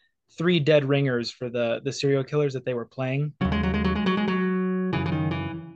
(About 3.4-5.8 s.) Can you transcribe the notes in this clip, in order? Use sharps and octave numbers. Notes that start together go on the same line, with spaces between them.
D#2 C#3 F#3
G#3
F#3
G#3
F#3
G#3
F#3
G#3
F#3
F#2 C#3 E3
E3
D#3
E3